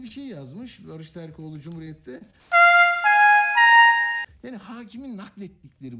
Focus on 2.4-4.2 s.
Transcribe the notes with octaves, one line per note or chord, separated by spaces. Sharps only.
F5
G#5
A#5